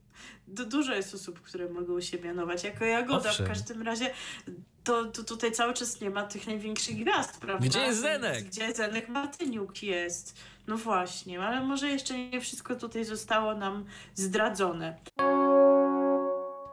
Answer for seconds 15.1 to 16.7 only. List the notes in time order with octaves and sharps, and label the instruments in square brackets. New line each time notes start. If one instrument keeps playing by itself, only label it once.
[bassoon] F#3 [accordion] C#4 [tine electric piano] C#5